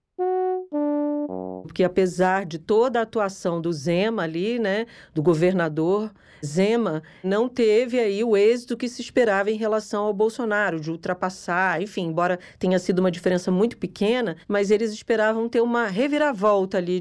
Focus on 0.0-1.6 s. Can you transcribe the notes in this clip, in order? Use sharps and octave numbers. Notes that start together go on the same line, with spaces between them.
F#4
D4
F#2